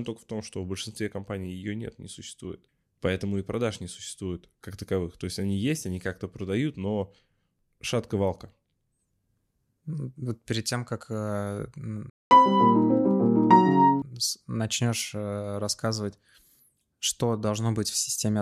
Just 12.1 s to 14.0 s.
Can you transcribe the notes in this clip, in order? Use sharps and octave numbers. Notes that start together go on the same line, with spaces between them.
C4 B5
G3
A#2
D#4
C4
G3
A#2
D#4
F#3 A#5
C#3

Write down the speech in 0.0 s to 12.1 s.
только в том, что в большинстве компаний ее нет, не существует. Поэтому и продаж не существует как таковых. То есть они есть, они как-то продают, но шатка-валка. Вот перед тем, как э,